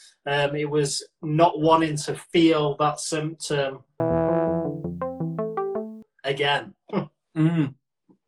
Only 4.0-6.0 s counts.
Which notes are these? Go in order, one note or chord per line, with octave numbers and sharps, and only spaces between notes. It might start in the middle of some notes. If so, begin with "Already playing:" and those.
Already playing: B2 E3
E2
F3
F2
D3
F2
C4
E3
A3
G4
A3